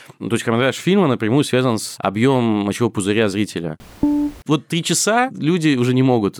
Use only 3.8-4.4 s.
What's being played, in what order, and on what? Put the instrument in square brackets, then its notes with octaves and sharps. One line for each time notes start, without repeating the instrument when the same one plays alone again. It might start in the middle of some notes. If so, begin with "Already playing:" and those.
[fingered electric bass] D4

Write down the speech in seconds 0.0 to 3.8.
ну, то есть хронометраж фильма напрямую связан с объемом мочевого пузыря зрителя.